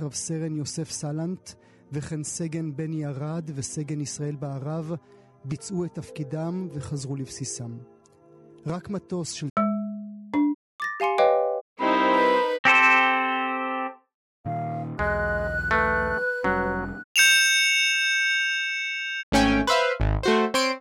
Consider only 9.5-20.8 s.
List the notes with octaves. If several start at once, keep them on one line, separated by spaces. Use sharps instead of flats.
G#3
D4
D6 A6 A#6
G4 F5 G#5 C6 C#7
B4 C#5 D#5 F5 G5 D6
G3 C4 D#4 E4 A#4 C5 B5
B4
C4 G4 A4 C5
A#2 D#3 F5
B1 E2 G#3 D#5 F#6
A3 B4
F1 F#3 G3 C#4
G6 C#7 E7 F7
G#1 A3 C#4 G5 G#5
B4 C5 E5 F5
G#1
A3 F#4 C5
C4 C#5 C6 D7